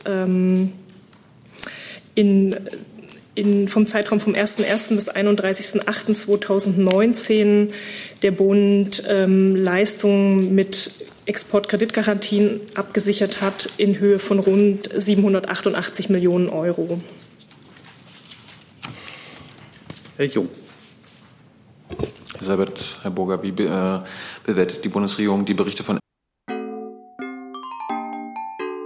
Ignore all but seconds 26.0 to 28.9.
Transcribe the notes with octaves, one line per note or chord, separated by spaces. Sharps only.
A3 C4 F#4 A4 F#5
C4 G4
D6
C6
A#5
A5
A#3 D4 G4 G5
G5
A5
D4 F#4 A4 C6